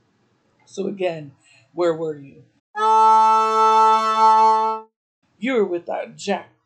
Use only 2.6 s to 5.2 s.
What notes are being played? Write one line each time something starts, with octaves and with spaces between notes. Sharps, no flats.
A3 A4 A5